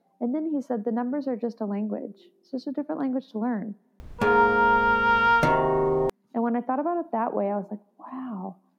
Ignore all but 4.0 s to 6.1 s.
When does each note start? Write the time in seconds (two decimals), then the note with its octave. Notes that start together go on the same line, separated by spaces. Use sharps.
4.21 G#2 A#3 A#4
5.43 C3 D#3 F#4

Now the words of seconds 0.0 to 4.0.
And then he said, the numbers are just a language. It's just a different language to learn.